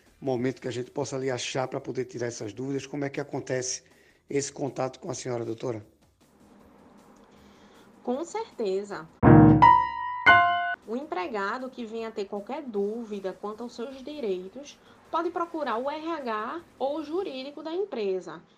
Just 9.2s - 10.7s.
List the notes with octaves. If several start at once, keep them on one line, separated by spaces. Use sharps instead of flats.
C#2 A#2 D#3
A#5 B5
F5 C6 F#6 C7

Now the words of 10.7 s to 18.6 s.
O empregado que venha ter qualquer dúvida quanto aos seus direitos pode procurar o RH ou o jurídico da empresa,